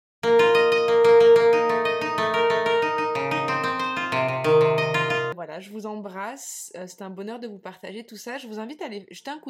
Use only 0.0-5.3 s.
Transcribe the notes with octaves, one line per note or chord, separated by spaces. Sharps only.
A#3
F4
D#5
D#5
A#3
A#3
A#3
A#3
D#4
A3
D#5
D#4
A3
A#4
A3
A#4
D#4
D#4
C#3
D#4
C4
C4
C5
F4
C3
C3
D#3
C3
D#5
F4
F4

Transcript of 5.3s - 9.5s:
voilà, je vous embrasse. Euh, c'est un bonheur de vous partager tout ça. Je vous invite à aller jeter un coup